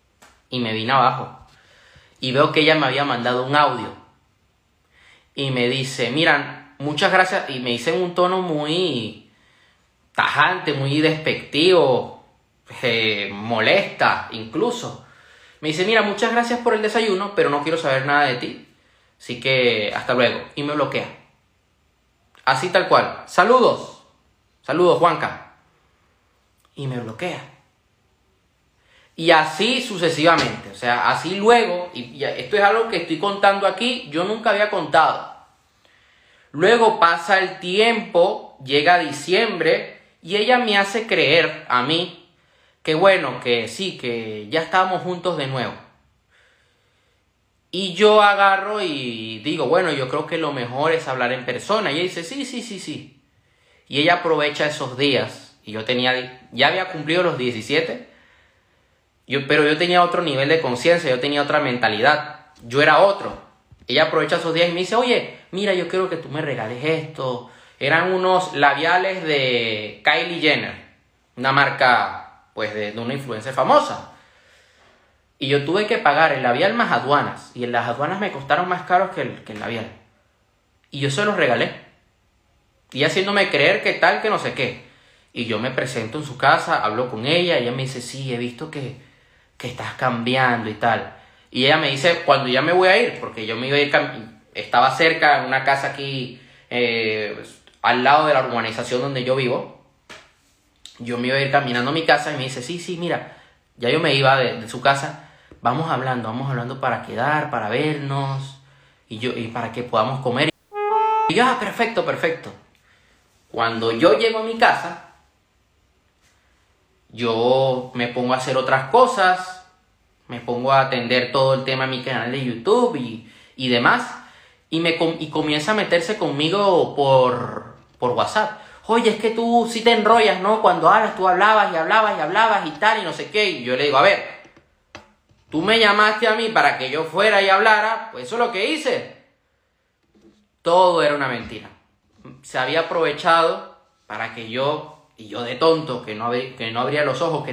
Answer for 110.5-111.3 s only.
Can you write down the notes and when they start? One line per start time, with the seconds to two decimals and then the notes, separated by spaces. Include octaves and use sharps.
110.74 G#4
110.90 A4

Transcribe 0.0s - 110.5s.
Y me vine abajo. Y veo que ella me había mandado un audio. Y me dice, miran, muchas gracias. Y me dice en un tono muy tajante, muy despectivo, eh, molesta incluso. Me dice, mira, muchas gracias por el desayuno, pero no quiero saber nada de ti. Así que hasta luego. Y me bloquea. Así tal cual. Saludos. Saludos, Juanca. Y me bloquea. Y así sucesivamente. O sea, así luego, y esto es algo que estoy contando aquí, yo nunca había contado. Luego pasa el tiempo, llega diciembre, y ella me hace creer a mí que bueno, que sí, que ya estábamos juntos de nuevo. Y yo agarro y digo, bueno, yo creo que lo mejor es hablar en persona. Y ella dice, sí, sí, sí, sí. Y ella aprovecha esos días. Y yo tenía, ya había cumplido los 17, yo, pero yo tenía otro nivel de conciencia, yo tenía otra mentalidad. Yo era otro. Ella aprovecha esos días y me dice, oye, mira, yo quiero que tú me regales esto, Eran unos labiales de Kylie Jenner, una marca pues de, una influencer famosa. Y yo tuve que pagar el labial más aduanas. Y en las aduanas me costaron más caros que el, que el labial. Y yo se los regalé. Y haciéndome creer que tal, que no sé qué. Y yo me presento en su casa, hablo con ella, ella me dice, sí, he visto que, que estás cambiando y tal. Y ella me dice, cuando ya me voy a ir, porque yo me iba a ir, estaba cerca, en una casa aquí, eh, al lado de la urbanización donde yo vivo. Yo me iba a ir caminando a mi casa y me dice, sí, sí, mira, ya yo me iba de, su casa, vamos hablando, vamos hablando para quedar, para vernos, y, yo, y para que podamos comer.